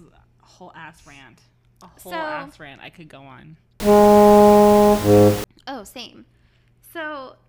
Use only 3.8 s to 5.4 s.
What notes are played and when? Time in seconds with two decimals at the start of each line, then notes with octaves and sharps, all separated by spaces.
3.83 G#3
4.99 G#2